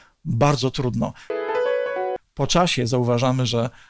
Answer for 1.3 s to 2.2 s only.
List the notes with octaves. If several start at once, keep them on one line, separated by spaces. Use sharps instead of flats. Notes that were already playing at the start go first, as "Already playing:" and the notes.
Already playing: E4 G#4 A4 B4
A4
B4
C#5
C#5
F#4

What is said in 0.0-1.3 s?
bardzo trudno.